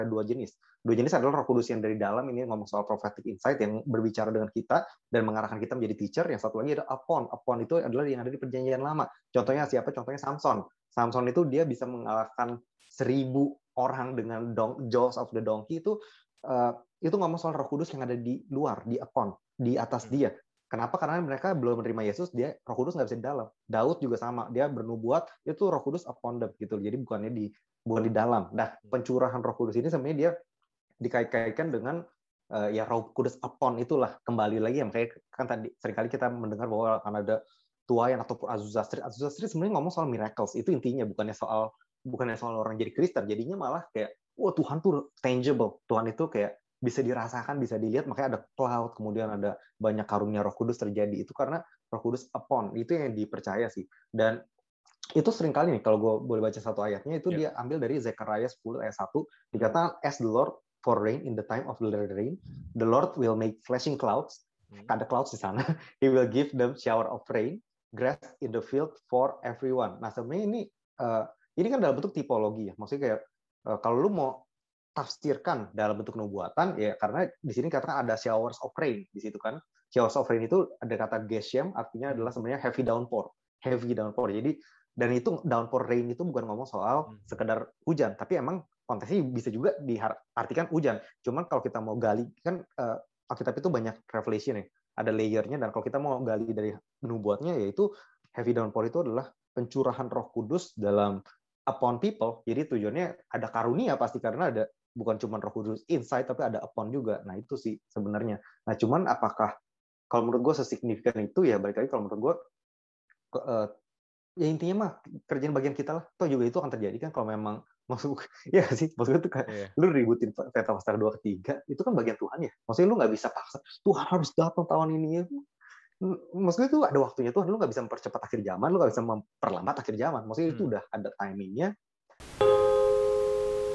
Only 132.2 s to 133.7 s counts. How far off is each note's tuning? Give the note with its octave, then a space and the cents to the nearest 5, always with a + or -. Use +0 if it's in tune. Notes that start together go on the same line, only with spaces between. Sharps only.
G#4 +0 C5 +0